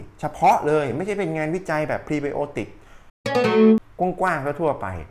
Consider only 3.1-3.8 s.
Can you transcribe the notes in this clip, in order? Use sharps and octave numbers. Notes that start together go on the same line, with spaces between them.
C#4
B3
F#3 A3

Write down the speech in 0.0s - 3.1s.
เฉพาะเลยไม่ใช่เป็นงานวิจัยแบบพรีไบโอติก